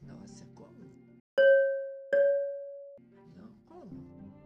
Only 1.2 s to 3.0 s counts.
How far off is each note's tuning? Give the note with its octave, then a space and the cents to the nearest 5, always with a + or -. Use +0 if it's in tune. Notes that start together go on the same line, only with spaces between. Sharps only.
C#5 -25
C#5 +20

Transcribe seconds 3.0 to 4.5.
Não, como?